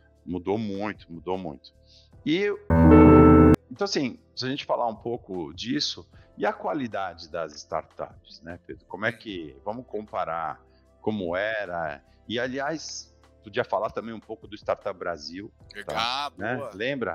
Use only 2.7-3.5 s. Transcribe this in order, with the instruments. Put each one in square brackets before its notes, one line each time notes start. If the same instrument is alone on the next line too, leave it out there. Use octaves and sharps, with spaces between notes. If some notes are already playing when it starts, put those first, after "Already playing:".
Already playing: [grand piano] E2
D#3
A4
C3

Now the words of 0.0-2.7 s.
mudou muito, mudou muito. E